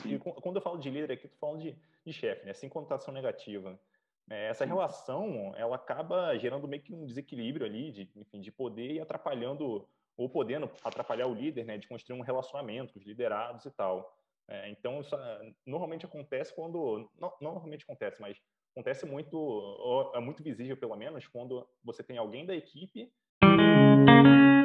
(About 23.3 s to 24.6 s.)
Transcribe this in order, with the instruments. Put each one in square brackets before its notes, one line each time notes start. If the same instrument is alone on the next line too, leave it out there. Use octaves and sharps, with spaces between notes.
[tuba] E3 [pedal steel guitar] G3
[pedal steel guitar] G#3
[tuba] C#3
[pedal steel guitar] A#3
C#4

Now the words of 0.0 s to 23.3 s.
E, e, quando eu falo de líder aqui, estou falando de, de chefe, né, sem conotação negativa. É, essa relação, ela acaba gerando meio que um desequilíbrio ali, de, enfim, de poder e atrapalhando ou podendo atrapalhar o líder, né, de construir um relacionamento com os liderados e tal. É, então, isso é, normalmente acontece quando, não, não, normalmente acontece, mas acontece muito, é muito visível pelo menos, quando você tem alguém da equipe